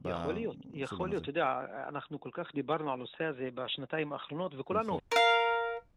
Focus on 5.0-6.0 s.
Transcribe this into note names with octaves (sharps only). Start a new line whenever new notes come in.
A#4 F5